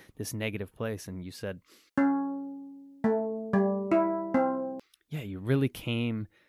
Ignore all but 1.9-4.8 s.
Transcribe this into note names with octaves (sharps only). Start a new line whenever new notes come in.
C#4
A3
G3
E4
C4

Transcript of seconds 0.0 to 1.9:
this negative place and you said